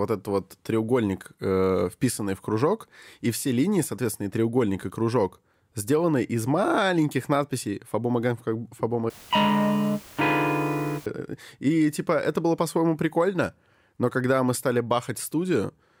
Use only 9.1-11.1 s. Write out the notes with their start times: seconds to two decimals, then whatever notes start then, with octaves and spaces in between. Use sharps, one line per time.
9.33 D3 G#3 D#5 A#5 B5
10.19 D3 D#4 F4 G#4 B4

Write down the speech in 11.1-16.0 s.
Э, и, типа, это было по-своему прикольно, но когда мы стали бахать студию,